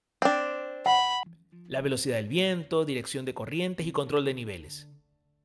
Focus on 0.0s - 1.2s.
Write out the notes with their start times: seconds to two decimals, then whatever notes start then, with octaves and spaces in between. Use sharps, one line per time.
0.22 C4 D4
0.86 F#5 B5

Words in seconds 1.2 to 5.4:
la velocidad del viento, dirección de corrientes y control de niveles.